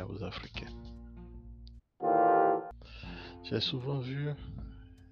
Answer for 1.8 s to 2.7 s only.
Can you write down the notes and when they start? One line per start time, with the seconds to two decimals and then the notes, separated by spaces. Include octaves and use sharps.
2.02 D#2 A#2 E3 F4 G4 A4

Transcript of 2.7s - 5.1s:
J'ai souvent vu,